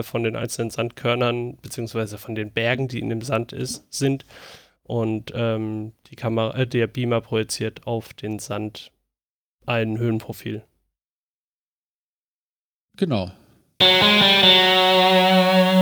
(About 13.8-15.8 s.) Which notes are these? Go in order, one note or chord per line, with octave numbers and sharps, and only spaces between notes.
F#3
G#3
G3
F#3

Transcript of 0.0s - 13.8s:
von den einzelnen Sandkörnern, beziehungsweise von den Bergen, die in dem Sand ist, sind. Und ähm, die Kamera, äh, der Beamer projiziert auf den Sand ein Höhenprofil. Genau.